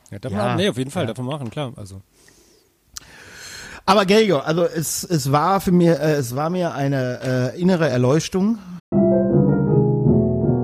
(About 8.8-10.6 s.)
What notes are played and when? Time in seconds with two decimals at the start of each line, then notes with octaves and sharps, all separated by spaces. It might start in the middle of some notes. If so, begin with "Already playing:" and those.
8.92 C2 A#2 G3 E5
9.11 C5
9.29 D2 C#3 E3 G3 A#3 B4
9.48 A#4
9.66 C#2 C3 D#3 G#4
10.04 E2 B2 F#3 A3
10.41 B2 F#3 A#3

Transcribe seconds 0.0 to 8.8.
Ja, darf man, nee, auf jeden Fall, ja. darf man machen, klar. Also. Aber Gregor, also es, es war für mir, äh, es war mir eine äh, innere Erleuchtung.